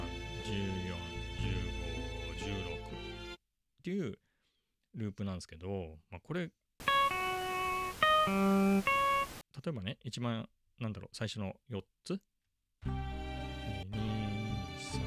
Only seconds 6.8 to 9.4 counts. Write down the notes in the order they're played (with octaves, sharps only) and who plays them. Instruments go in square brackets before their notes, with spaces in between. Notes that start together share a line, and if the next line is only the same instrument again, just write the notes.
[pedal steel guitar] C#5
F#4
D#5
G3
C#5